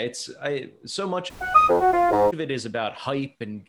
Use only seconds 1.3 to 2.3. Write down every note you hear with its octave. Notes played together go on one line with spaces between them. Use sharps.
F#5
D#6
F2
F#4
F4
G#2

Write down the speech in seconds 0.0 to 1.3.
it's I so much